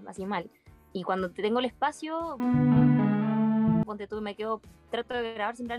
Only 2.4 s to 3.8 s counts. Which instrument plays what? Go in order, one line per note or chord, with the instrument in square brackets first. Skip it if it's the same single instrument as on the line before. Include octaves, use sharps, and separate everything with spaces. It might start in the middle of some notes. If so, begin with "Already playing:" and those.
Already playing: [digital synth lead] B3
[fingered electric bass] D3
[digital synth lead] A3
[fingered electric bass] D3 [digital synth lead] B3
[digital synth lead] G#3
A3
[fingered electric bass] E3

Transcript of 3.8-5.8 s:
ponte tú, me quedo, trato de grabar siempre